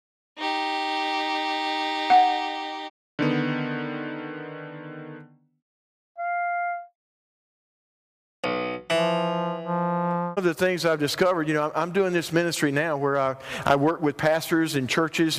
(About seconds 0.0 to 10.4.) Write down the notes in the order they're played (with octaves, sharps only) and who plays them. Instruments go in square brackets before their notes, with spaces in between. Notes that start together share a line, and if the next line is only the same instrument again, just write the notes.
[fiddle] D#4 G4
[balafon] F#5
[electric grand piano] D3 D#3 B3
[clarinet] F5
[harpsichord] B1
[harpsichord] E3 [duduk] F3
[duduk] F3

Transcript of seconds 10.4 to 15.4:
of the things I've discovered, you know, I'm doing this ministry now where I, I work with pastors and churches